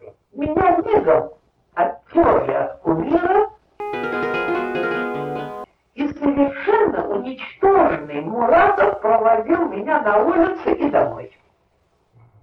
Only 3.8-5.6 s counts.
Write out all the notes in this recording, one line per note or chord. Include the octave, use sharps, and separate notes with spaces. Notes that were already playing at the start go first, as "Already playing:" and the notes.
Already playing: G#4
B2 B4
A#4
G#3 B3 G#4
A#4
F3 G#4
F4
G#3 B3 F#4
F3 G#4
A#4
G#3 B3 G#4
D3
G#3 B3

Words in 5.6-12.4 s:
и совершенно уничтоженный Муратов проводил меня на улице и домой.